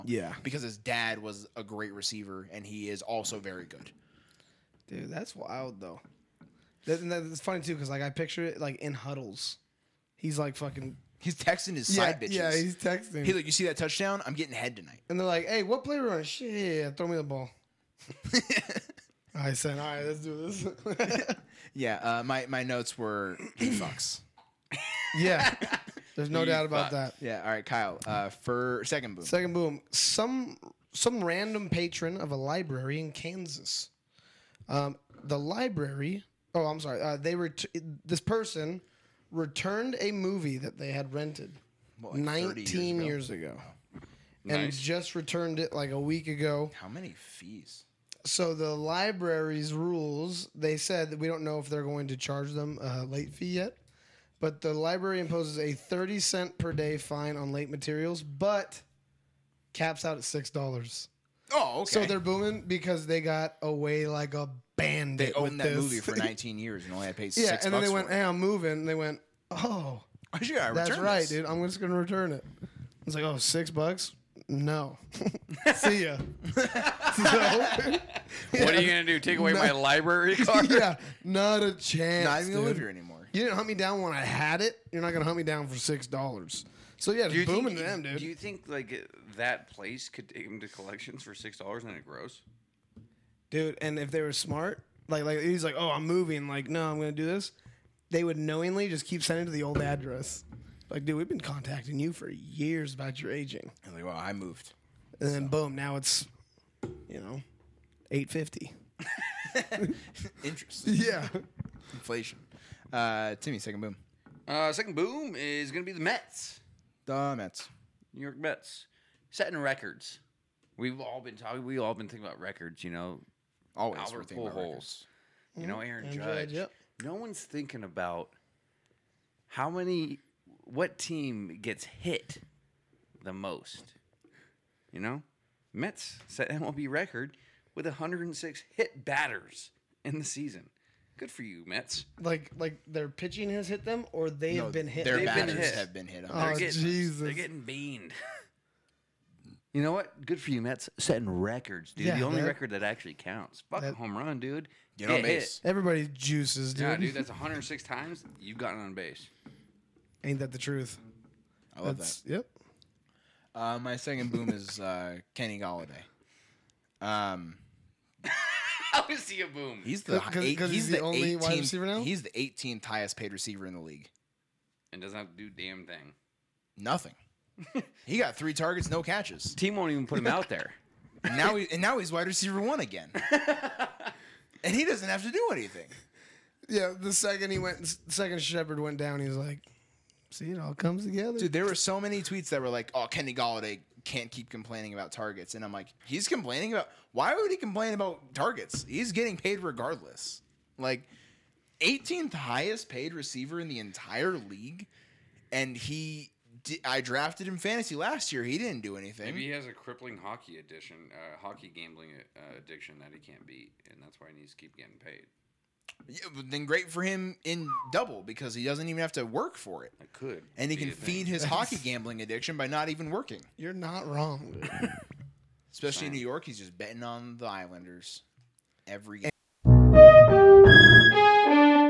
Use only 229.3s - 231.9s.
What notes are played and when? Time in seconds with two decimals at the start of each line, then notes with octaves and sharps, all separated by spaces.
229.66 B1
229.95 D#5
230.32 G4
230.68 G#6
231.14 G#4
231.50 D4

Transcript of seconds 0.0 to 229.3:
Yeah. Because his dad was a great receiver and he is also very good. dude, that's wild though. That, and that's funny too, because like I picture it like in huddles. He's like fucking He's texting his yeah, side bitches. yeah. He's texting, He's like, you see that touchdown? I'm getting head tonight. and they're like, "Hey, what play we running? Shit, throw me the ball." I said, "All right, let's do this." Yeah, uh, my, my notes were he fucks. Yeah, there's no You doubt about fuck. that. Yeah. All right, Kyle. Uh, for second boom. Second boom. Some some random patron of a library in Kansas. Um, the library. Oh, I'm sorry. Uh, they ret- This person returned a movie that they had rented What, like 30 years 19 ago? years ago, and Nice. just returned it like a week ago. How many fees? So the library's rules, they said that we don't know if they're going to charge them a late fee yet, but the library imposes a 30 cent per day fine on late materials, but caps out at $6. Oh, okay. So they're booming because they got away like a bandit. they owned that this. movie for 19 years and only had paid yeah, six and then they went. "Hey, I'm moving." And they went, "Oh, I should gotta that's return right, dude. I'm just gonna return it." It's like, "Oh, six bucks? No. See ya." so, What are you gonna do? Take away my library card? yeah, not a chance. Not even gonna dude. live here anymore. You didn't hunt me down when I had it. You're not gonna hunt me down for six dollars. So yeah, Do you it's booming think, to them, dude. Do you think like that place could take him to collections for six dollars and it grows? dude. And if they were smart, like like he's like, oh, I'm moving. Like, no, I'm gonna do this. They would knowingly just keep sending to the old address. Like, dude, we've been contacting you for years about your aging, I'm like, well, I moved. and then boom, now it's, you know, eight fifty. Interest. Yeah, Inflation. Uh, Timmy, second boom. Uh, second boom is gonna be the Mets, The Mets. New York Mets, setting records. We've all been talking. We've all been thinking about records. You know, Always Albert we're thinking about Pujols. records. You know, Aaron, Aaron Judge. Judge, yep. No one's thinking about how many, what team gets hit the most. You know, Mets set MLB record with 106 hit batters in the season. Good for you, Mets. like like their pitching has hit them, or they No, have been hit. Their They've been batters hit. have been hit. Oh, They're On. getting, Jesus. They're getting beaned. You know what? Good for you, Mets. Setting records, dude. Yeah, the only that- record that actually counts. Fuck a that- home run, dude. Get on hit. base. Everybody juices, dude. Yeah, dude. That's 106 times you've gotten on base. Ain't that the truth? I love That's that. yep. Uh, my second boom is uh, Kenny Golladay. Um, How is he a boom? he's the 'Cause- 'cause eight, he's he's the the only wide 18th receiver now? He's the 18th highest paid receiver in the league. and doesn't have to do damn thing. Nothing. he got three targets, no catches. Team won't even put him out there. And now he and now he's wide receiver one again. and he doesn't have to do anything. Yeah, the second he went, the second Shepard went down, he was like, "See, it all comes together." Dude, there were so many tweets that were like, "Oh, Kenny Golladay can't keep complaining about targets," and I'm like, he's complaining about. Why would he complain about targets? He's getting paid regardless. Like, 18th highest paid receiver in the entire league, and he. I drafted him fantasy last year. He didn't do anything. Maybe he has a crippling hockey addiction, uh, hockey gambling uh, addiction that he can't beat, and that's why he needs to keep getting paid. Yeah, then great for him in double because he doesn't even have to work for it, It could, and he can a thing. feed his hockey gambling addiction by not even working. You're not wrong. dude. Especially in New York, he's just betting on the Islanders every game.